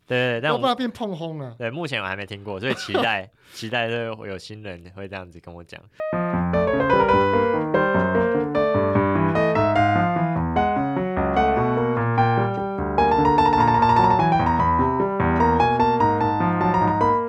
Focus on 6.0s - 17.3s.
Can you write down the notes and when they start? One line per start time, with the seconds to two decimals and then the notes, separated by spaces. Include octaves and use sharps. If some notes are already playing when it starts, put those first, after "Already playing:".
Already playing: D#5
6.13 F3
6.33 F2
6.53 A3 D5
6.67 C#5
6.73 C#3
6.80 C5
6.90 G3 B4
7.00 A#4
7.08 G2 B4
7.33 A#3
7.54 D#3
7.74 G3 C5
7.95 F#2
8.15 A#3
8.35 D3
8.55 A3 D5
8.74 G2
8.95 G2
9.15 E3
9.35 A3 D#5
9.55 G#2 E5
9.76 G#2 F5
9.95 F3
10.16 E3
10.36 E2
10.56 G#3 F#5
10.76 C#3
10.96 F#3
11.17 C#2
11.36 A3 F#5
11.57 B2
11.77 A#3
11.97 A#2
12.18 A#2 G5
12.38 G3
12.57 G3
12.78 D2
12.98 A#3 G#5
13.11 A5
13.18 D3
13.25 A#5
13.38 A#3 A5
13.45 A#5
13.53 A5
13.58 A#2 A#5
13.68 A5
13.74 A#5
13.79 A#2 A5
13.89 A#5
13.96 F#3 A5
14.04 A#5
14.10 A5
14.19 E3 G#5
14.32 G5
14.40 E2
14.46 A#5
14.59 E2 B5
14.79 C3
15.00 G3
15.20 E2
15.40 A#3 A#5
15.60 B2 G#5
15.79 A#3 A5
16.00 G#2 A#5
16.20 G#2 A5
16.40 F3
16.61 F#3 A5
16.74 A#5
16.81 G#2
16.88 A#5
17.01 A#3 B5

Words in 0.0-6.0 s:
对，对，对，但我不要变碰轰了。对，目前我还没听过，所以期待期待就会有新人会这样子跟我讲。